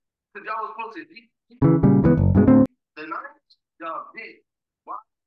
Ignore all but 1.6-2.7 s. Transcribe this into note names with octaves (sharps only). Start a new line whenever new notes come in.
C#3 E3
A#2 C#3 G3
C#2 E3 A3 B3
F#1
G2 B2 G#3
D2 A2 C4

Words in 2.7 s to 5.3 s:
the Niners, y'all did. Why?